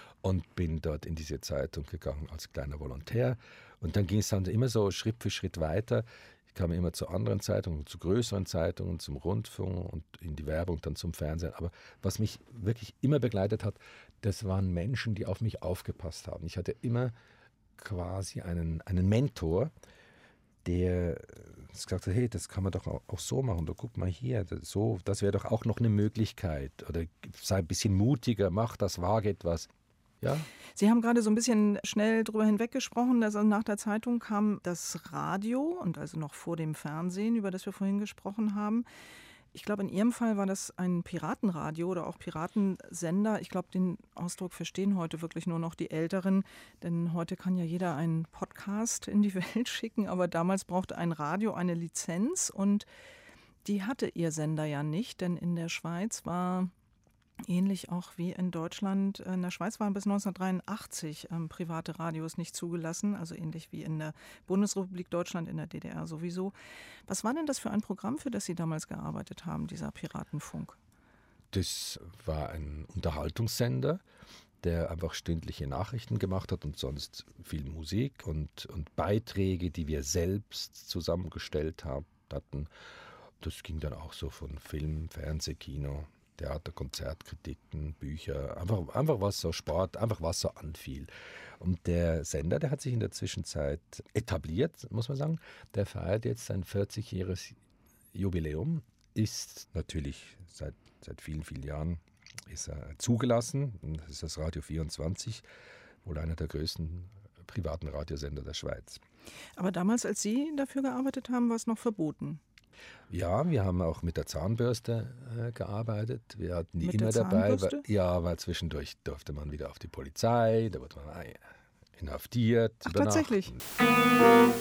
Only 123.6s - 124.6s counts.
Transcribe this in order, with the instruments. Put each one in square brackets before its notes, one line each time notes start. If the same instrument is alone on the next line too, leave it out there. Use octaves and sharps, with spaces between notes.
[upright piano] G#1 A#3 [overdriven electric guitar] B3
[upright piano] A#2 G3 [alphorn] A#3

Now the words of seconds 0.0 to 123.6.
und bin dort in diese Zeitung gegangen als kleiner Volontär. Und dann ging es dann immer so Schritt für Schritt weiter. Ich kam immer zu anderen Zeitungen, zu größeren Zeitungen, zum Rundfunk und in die Werbung, dann zum Fernsehen. Aber was mich wirklich immer begleitet hat, das waren Menschen, die auf mich aufgepasst haben. Ich hatte immer quasi einen, einen Mentor, der gesagt hat, hey, das kann man doch auch so machen. Oder guck mal hier, das, so, das wäre doch auch noch eine Möglichkeit. Oder sei ein bisschen mutiger, mach das, wage etwas. Ja. Sie haben gerade so ein bisschen schnell drüber hinweggesprochen, dass nach der Zeitung kam das Radio und also noch vor dem Fernsehen, über das wir vorhin gesprochen haben. Ich glaube, in Ihrem Fall war das ein Piratenradio oder auch Piratensender. Ich glaube, den Ausdruck verstehen heute wirklich nur noch die Älteren, denn heute kann ja jeder einen Podcast in die Welt schicken, aber damals brauchte ein Radio eine Lizenz und die hatte Ihr Sender ja nicht, denn in der Schweiz war Ähnlich auch wie in Deutschland. In der Schweiz waren bis 1983 ähm, private Radios nicht zugelassen, also ähnlich wie in der Bundesrepublik Deutschland, in der DDR sowieso. Was war denn das für ein Programm, für das Sie damals gearbeitet haben, dieser Piratenfunk? Das war ein Unterhaltungssender, der einfach stündliche Nachrichten gemacht hat und sonst viel Musik und, und Beiträge, die wir selbst zusammengestellt haben, hatten. Das ging dann auch so von Film, Fernseh, Kino, Theater, Konzertkritiken, Bücher, einfach, einfach was so Sport, einfach was so anfiel. Und der Sender, der hat sich in der Zwischenzeit etabliert, muss man sagen. Der feiert jetzt sein 40-jähriges Jubiläum, ist natürlich seit, seit vielen, vielen Jahren ist er zugelassen. Das ist das Radio 24, wohl einer der größten privaten Radiosender der Schweiz. Aber damals, als Sie dafür gearbeitet haben, war es noch verboten. Ja, wir haben auch mit der Zahnbürste äh, gearbeitet. Wir hatten die mit immer dabei. Weil, ja, weil zwischendurch durfte man wieder auf die Polizei, da wurde man inhaftiert. Ach, tatsächlich?